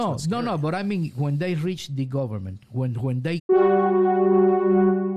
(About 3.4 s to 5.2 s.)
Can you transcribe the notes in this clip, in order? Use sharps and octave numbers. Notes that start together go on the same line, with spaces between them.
G3 F#4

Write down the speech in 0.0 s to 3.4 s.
no, no, no. But I mean, when they reach the government, when when they